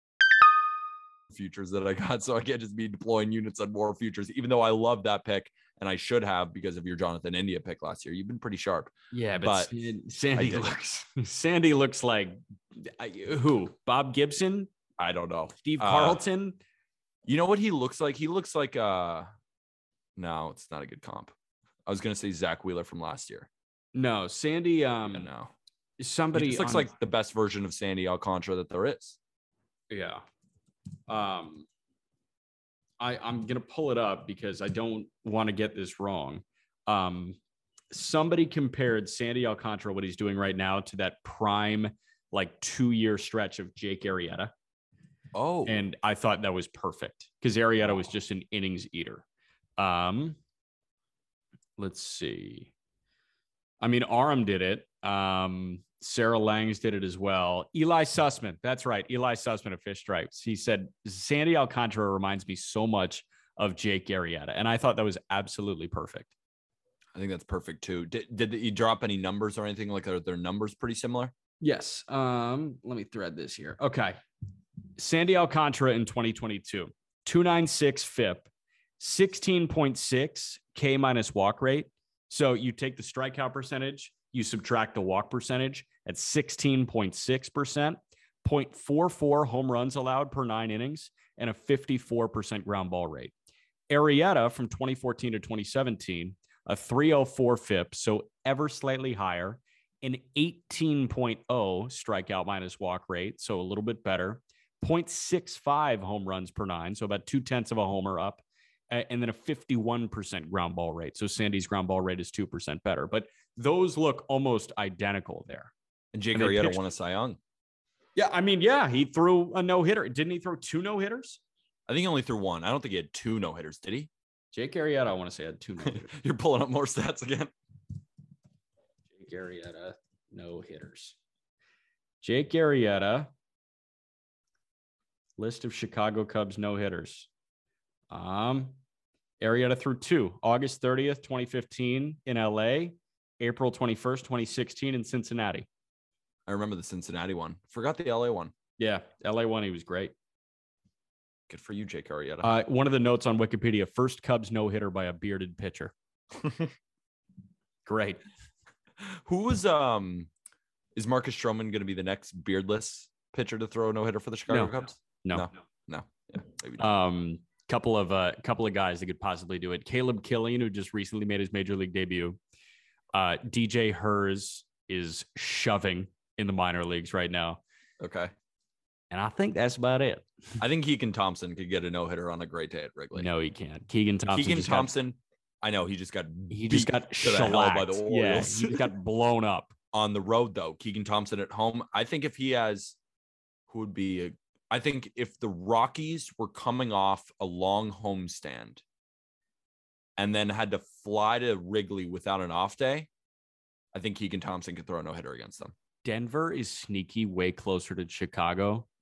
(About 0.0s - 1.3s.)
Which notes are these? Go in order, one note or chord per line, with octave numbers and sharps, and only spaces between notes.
G6
A6
D#6